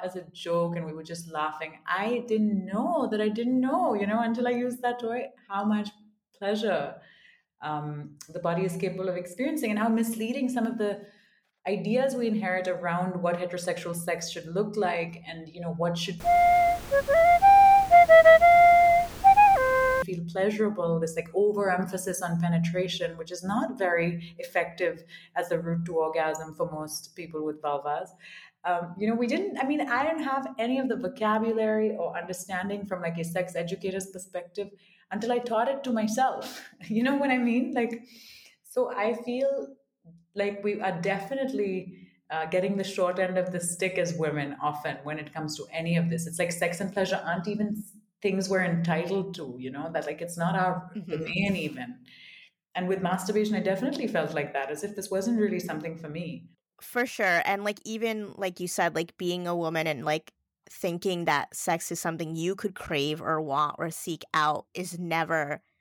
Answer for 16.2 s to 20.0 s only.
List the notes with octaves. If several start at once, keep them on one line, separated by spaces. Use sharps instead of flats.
F5
C#5
C#5
E5
F5
G5
F5
E5
E5
F5
G5
G#5
G5
C5